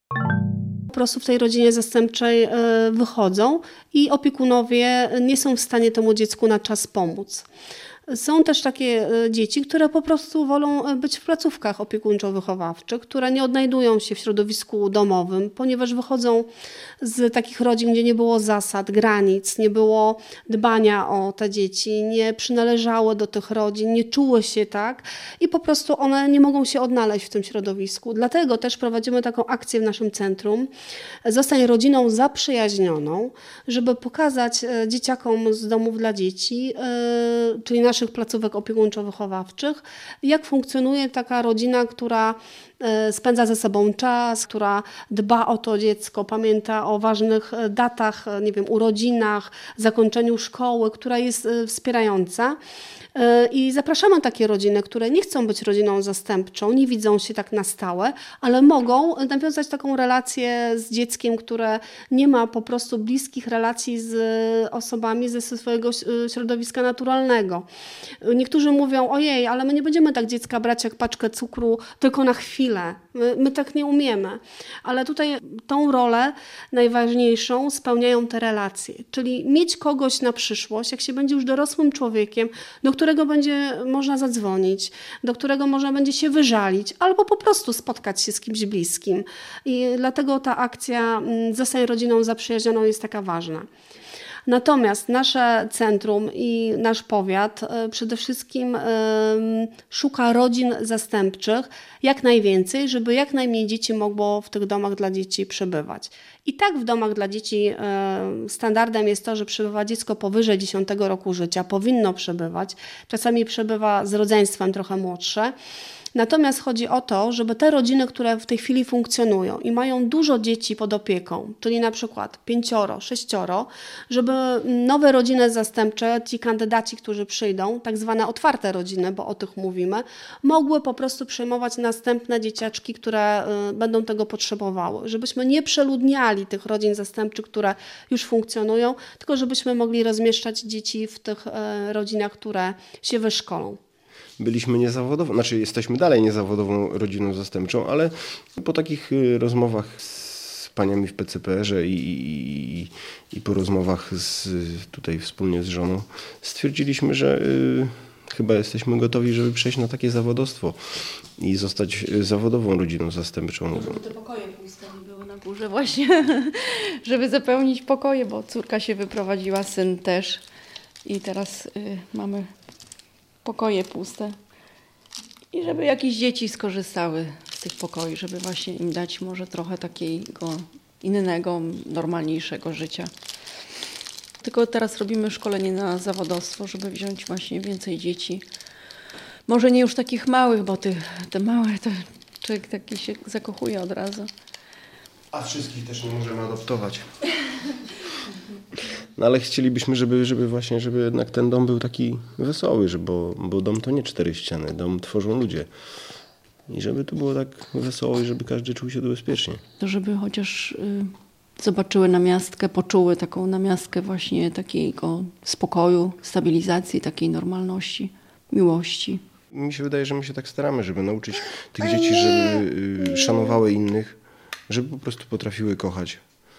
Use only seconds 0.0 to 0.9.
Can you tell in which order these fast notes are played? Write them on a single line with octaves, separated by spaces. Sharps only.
C3 A3 E3 G#2 G3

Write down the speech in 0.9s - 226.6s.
prostu w tej rodzinie zastępczej e, wychodzą i opiekunowie nie są w stanie temu dziecku na czas pomóc. Są też takie e, dzieci, które po prostu wolą e, być w placówkach opiekuńczo-wychowawczych, które nie odnajdują się w środowisku domowym, ponieważ wychodzą z takich rodzin, gdzie nie było zasad, granic, nie było dbania o te dzieci, nie przynależały do tych rodzin, nie czuły się tak i po prostu one nie mogą się odnaleźć w tym środowisku. Dlatego też prowadzimy taką akcję w naszym centrum. Zostań rodziną zaprzyjaźnioną, żeby pokazać e, dzieciakom z domów dla dzieci, czyli naszym naszych placówek opiekuńczo-wychowawczych, jak funkcjonuje taka rodzina, która spędza ze sobą czas, która dba o to dziecko, pamięta o ważnych e, datach, e, nie wiem, urodzinach, zakończeniu szkoły, która jest wspierająca. I zapraszamy takie rodziny, które nie chcą być rodziną zastępczą, nie widzą się tak na stałe, ale mogą nawiązać taką relację z dzieckiem, które nie ma po prostu bliskich relacji z osobami ze swojego środowiska naturalnego. Niektórzy mówią, ojej, ale my nie będziemy tak dziecka brać jak paczkę cukru tylko na chwilę. My, my tak nie umiemy. Ale tutaj tą rolę najważniejszą spełniają te relacje. Czyli mieć kogoś na przyszłość, jak się będzie już dorosłym człowiekiem, do którego będzie można zadzwonić, do którego można będzie się wyżalić, albo po prostu spotkać się z kimś bliskim. I dlatego ta akcja mm, Zostań rodziną zaprzyjaźnioną jest taka ważna. Natomiast nasze centrum i nasz powiat e, przede wszystkim em, szuka rodzin zastępczych jak najwięcej, żeby jak najmniej dzieci mogło w tych domach dla dzieci przebywać. I tak w domach dla dzieci e, standardem jest to, że przebywa dziecko powyżej 10 roku życia, powinno przebywać. Czasami przebywa z rodzeństwem trochę młodsze. Natomiast chodzi o to, żeby te rodziny, które w tej chwili funkcjonują i mają dużo dzieci pod opieką, czyli na przykład pięcioro, sześcioro, żeby nowe rodziny zastępcze, ci kandydaci, którzy przyjdą, tak zwane otwarte rodziny, bo o tych mówimy, mogły po prostu przejmować następne dzieciaczki, które y, będą tego potrzebowały. Żebyśmy nie przeludniali tych rodzin zastępczych, które już funkcjonują, tylko żebyśmy mogli rozmieszczać dzieci w tych y, rodzinach, które się wyszkolą byliśmy niezawodową, znaczy jesteśmy dalej niezawodową rodziną zastępczą, ale po takich y, rozmowach z paniami w PCPR-ze i, i, i po rozmowach z, tutaj wspólnie z żoną stwierdziliśmy, że y, chyba jesteśmy gotowi, żeby przejść na takie zawodowstwo i zostać y, zawodową rodziną zastępczą. Te pokoje puste nie były na górze właśnie, żeby zapełnić pokoje, bo córka się wyprowadziła, syn też i teraz y, mamy pokoje puste. I żeby jakieś dzieci skorzystały z tych pokoi, żeby właśnie im dać może trochę takiego innego, normalniejszego życia. Tylko teraz robimy szkolenie na zawodowstwo, żeby wziąć właśnie więcej dzieci. Może nie już takich małych, bo te, te małe to człowiek taki się zakochuje od razu. A wszystkich też nie możemy adoptować. No ale chcielibyśmy, żeby, żeby właśnie, żeby jednak ten dom był taki wesoły, że, bo, bo dom to nie cztery ściany, dom tworzą ludzie. I żeby to było tak wesoło i żeby każdy czuł się tu bezpiecznie. To żeby chociaż y, zobaczyły namiastkę, poczuły taką namiastkę właśnie takiego spokoju, stabilizacji, takiej normalności, miłości. Mi się wydaje, że my się tak staramy, żeby nauczyć tych dzieci, żeby y, szanowały innych, żeby po prostu potrafiły kochać,